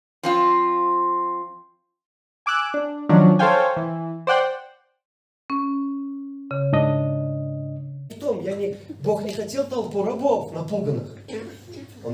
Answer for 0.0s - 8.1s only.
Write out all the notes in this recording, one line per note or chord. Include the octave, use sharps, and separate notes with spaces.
F3 C4 F4
G#5 D6 E6 F#6
D4
D#3 F3 F#3 C#4 D4
A4 C5 C#5 F5 G5 G#5
E3
C5 D5 F#5 G5
C#4
C#3
G#2 D4 D#5